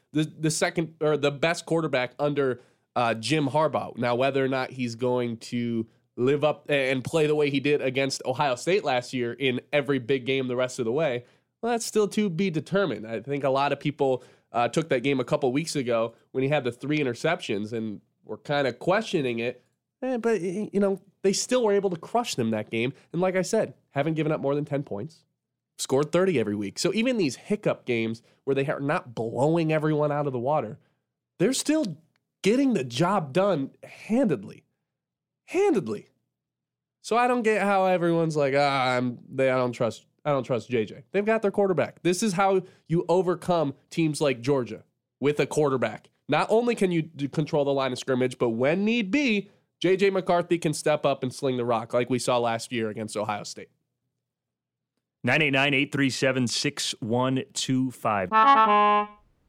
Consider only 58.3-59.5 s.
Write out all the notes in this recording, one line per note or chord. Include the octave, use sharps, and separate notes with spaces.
A3
C#4
A3
G#3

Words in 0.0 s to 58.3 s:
the the second or the best quarterback under uh, Jim Harbaugh. Now, whether or not he's going to live up and play the way he did against Ohio State last year in every big game the rest of the way, well, that's still to be determined. I think a lot of people uh, took that game a couple weeks ago when he had the three interceptions and were kind of questioning it. Eh, but, you know, they still were able to crush them that game. And like I said, haven't given up more than 10 points. Scored 30 every week. So even these hiccup games where they are not blowing everyone out of the water, they're still getting the job done handedly. Handedly. So I don't get how everyone's like, ah, I'm they I don't trust I don't trust JJ. They've got their quarterback. This is how you overcome teams like Georgia with a quarterback. Not only can you control the line of scrimmage, but when need be, JJ McCarthy can step up and sling the rock like we saw last year against Ohio State. 989 837 6125.